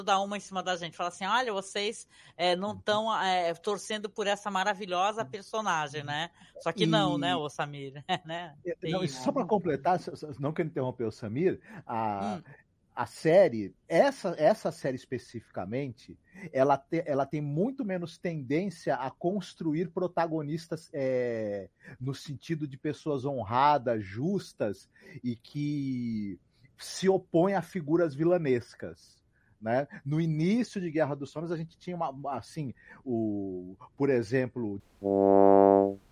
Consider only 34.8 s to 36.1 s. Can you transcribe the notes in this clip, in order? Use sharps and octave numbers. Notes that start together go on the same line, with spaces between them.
G2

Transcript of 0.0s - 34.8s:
dar uma em cima da gente. Fala assim: olha, vocês é, não estão é, torcendo por essa maravilhosa personagem, né? Só que e... não, né, o Samir? né? Não, só para completar, não quero interromper o Samir, a, hum a série, essa, essa série especificamente, ela, te, ela tem muito menos tendência a construir protagonistas é, no sentido de pessoas honradas, justas e que se opõem a figuras vilanescas. Né? No início de Guerra dos Tronos, a gente tinha uma, assim, o, por exemplo,